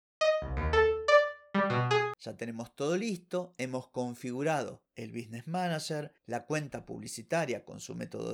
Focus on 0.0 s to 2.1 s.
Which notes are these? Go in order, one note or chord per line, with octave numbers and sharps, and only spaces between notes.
D#5
C2
D#2
A4
D5
G3
B2
G#4